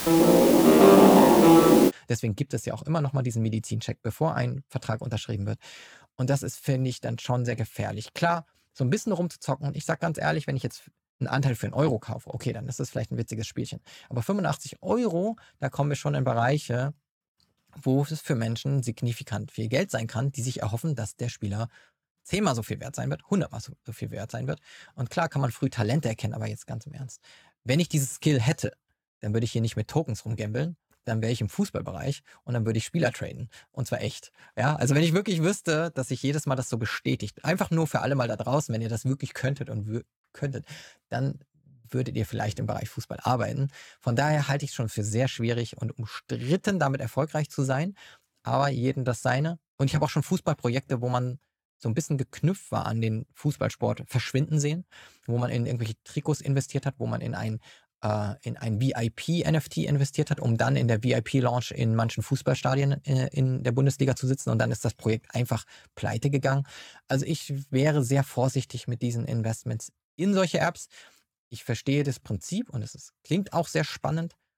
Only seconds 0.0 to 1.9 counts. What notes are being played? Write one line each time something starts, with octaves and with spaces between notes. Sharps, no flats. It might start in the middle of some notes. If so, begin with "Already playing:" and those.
E3
A#1
G1
E2
D#2
G2
D1
G#1
A#2
E3
D2
D#1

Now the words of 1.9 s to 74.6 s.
Deswegen gibt es ja auch immer noch mal diesen Medizincheck, bevor ein Vertrag unterschrieben wird. Und das ist, finde ich, dann schon sehr gefährlich. Klar, so ein bisschen rumzuzocken. Ich sag ganz ehrlich, wenn ich jetzt einen Anteil für einen Euro kaufe, okay, dann ist das vielleicht ein witziges Spielchen. Aber 85 Euro, da kommen wir schon in Bereiche, wo es für Menschen signifikant viel Geld sein kann, die sich erhoffen, dass der Spieler zehnmal so viel wert sein wird, hundertmal so viel wert sein wird. Und klar kann man früh Talente erkennen, aber jetzt ganz im Ernst. Wenn ich dieses Skill hätte, dann würde ich hier nicht mit Tokens rumgambeln, dann wäre ich im Fußballbereich und dann würde ich Spieler traden. Und zwar echt. Ja, also wenn ich wirklich wüsste, dass sich jedes Mal das so bestätigt, einfach nur für alle mal da draußen, wenn ihr das wirklich könntet und könntet, dann würdet ihr vielleicht im Bereich Fußball arbeiten. Von daher halte ich es schon für sehr schwierig und umstritten, damit erfolgreich zu sein. Aber jeden das seine. Und ich habe auch schon Fußballprojekte, wo man so ein bisschen geknüpft war an den Fußballsport verschwinden sehen, wo man in irgendwelche Trikots investiert hat, wo man in ein äh, in ein VIP-NFT investiert hat, um dann in der VIP-Launch in manchen Fußballstadien in, äh, in der Bundesliga zu sitzen und dann ist das Projekt einfach pleite gegangen. Also ich wäre sehr vorsichtig mit diesen Investments in solche Apps ich verstehe das Prinzip und es ist, klingt auch sehr spannend,